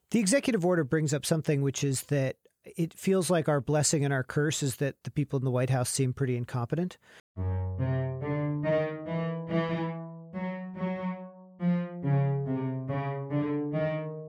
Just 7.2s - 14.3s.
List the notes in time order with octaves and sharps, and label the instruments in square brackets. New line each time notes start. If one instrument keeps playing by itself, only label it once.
[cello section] F#2
C3
D3
D#3
E3
E3
F#3
F#3
F3
C#3
C3
C#3
D3
D#3